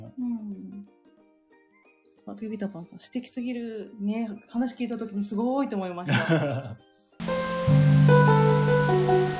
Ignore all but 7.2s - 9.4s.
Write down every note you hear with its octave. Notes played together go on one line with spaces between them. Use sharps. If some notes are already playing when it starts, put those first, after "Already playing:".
Already playing: F3 A3
C5
D3 G3 C4
B4
A4
B4
B4
F#4
F#4